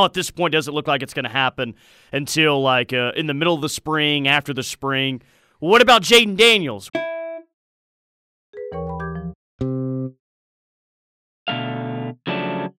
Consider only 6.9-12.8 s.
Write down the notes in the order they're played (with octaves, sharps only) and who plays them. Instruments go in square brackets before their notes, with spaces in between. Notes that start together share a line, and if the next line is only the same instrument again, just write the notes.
[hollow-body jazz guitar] E4
[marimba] G#4 B4
D#2 E3 A#4 C#5 G5 C#6
G5 B5
E3 G4 D6 G6 G#6
F3
[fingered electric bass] C3
[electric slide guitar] B2 D3 A3 F5
C#3 F3 F#3 A3 D4